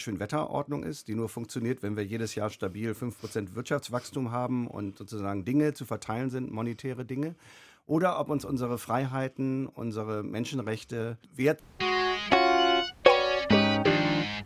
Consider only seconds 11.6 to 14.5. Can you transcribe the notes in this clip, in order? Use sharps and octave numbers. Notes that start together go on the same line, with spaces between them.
G#3 F#4
C#4 F4 F#4 C#5 F#5
C#4 F#4 B4 C#5 D5 G5 B5
G#2 G#3 C#4 D#4 G4 B4 G5
F2 G#2 D#3 F3 D4 G4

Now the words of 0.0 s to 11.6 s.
Schönwetterordnung ist, die nur funktioniert, wenn wir jedes Jahr stabil fünf Prozent Wirtschaftswachstum haben und sozusagen Dinge zu verteilen sind, monetäre Dinge. oder ob uns unsere Freiheiten, unsere Menschenrechte wert